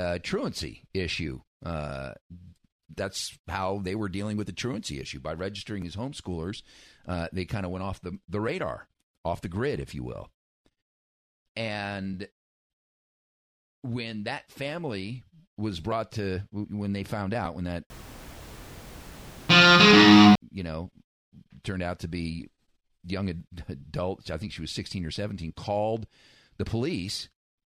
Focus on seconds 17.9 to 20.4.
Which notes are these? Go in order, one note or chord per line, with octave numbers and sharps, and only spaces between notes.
F3
G#3
G#2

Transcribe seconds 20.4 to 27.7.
you know, turned out to be young adult, I think she was 16 or 17, called the police